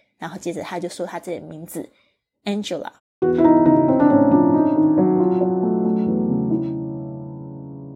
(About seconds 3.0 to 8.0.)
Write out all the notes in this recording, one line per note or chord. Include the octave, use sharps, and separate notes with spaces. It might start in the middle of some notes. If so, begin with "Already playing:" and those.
E2 F#4
E4
E2 D#4
C#3 D#4
C4 C#4
D4
A2 C#4
F3 D4
D#4
D#3
F#3
F4
F#3
A3
A3
E2
C#3
E4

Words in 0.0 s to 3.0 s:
然后接着他就说他自己的名字 Angela。